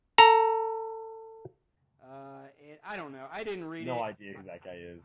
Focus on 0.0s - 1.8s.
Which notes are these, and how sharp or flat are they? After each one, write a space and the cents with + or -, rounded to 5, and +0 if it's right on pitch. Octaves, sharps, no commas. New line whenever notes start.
A4 +25 A#5 +0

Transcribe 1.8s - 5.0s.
Uh, and I don't know. I didn't read No it. No idea who that guy is.